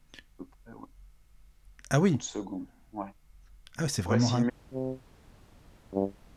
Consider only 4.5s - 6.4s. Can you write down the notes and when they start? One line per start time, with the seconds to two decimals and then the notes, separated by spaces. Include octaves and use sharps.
4.73 C3
5.94 G2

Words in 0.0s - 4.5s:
près, ouais. Ah oui, 30 secondes. Ouais. ah, ouais, c'est Ouais, vraiment